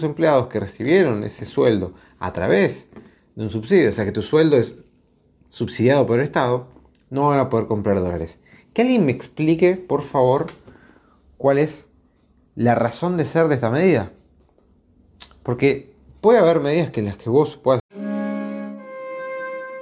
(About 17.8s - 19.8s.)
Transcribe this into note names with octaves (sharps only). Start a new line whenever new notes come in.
G#3 C#4
C5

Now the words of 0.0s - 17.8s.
empleados que recibieron ese sueldo a través de un subsidio, o sea que tu sueldo es subsidiado por el Estado, no van a poder comprar dólares. Que alguien me explique, por favor, cuál es la razón de ser de esta medida. Porque puede haber medidas que en las que vos puedas